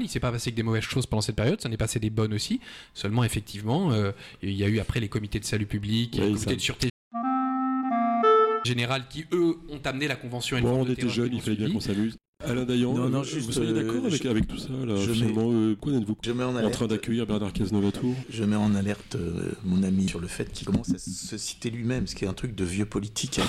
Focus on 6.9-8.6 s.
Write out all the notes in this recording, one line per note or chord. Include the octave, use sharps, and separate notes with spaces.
A#3
C4
C4
A#3
A4
A4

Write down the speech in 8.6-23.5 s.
générale qui, eux, ont amené la convention à une Bon, forme on de était jeunes, il fallait bien qu'on s'amuse. Alain Dayan, Non, non, euh, juste, vous seriez euh, d'accord avec, je- avec tout ça là, je Finalement, euh, qu'en êtes-vous Je mets en En alerte. train d'accueillir Bernard Cazeneuve à Tours Je mets en alerte euh, mon ami sur le fait qu'il commence à se citer lui-même, ce qui est un truc de vieux politique.